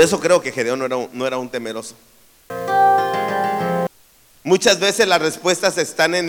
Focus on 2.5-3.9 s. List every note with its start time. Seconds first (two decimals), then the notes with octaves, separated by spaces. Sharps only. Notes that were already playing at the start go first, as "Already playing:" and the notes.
Already playing: F2 A#2 F3
2.68 G4
2.98 F4
3.13 G#3
3.28 G3
3.44 G#3
3.58 F2 C3 F3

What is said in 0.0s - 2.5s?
eso creo que Gedeón no era, un, no era un temeroso.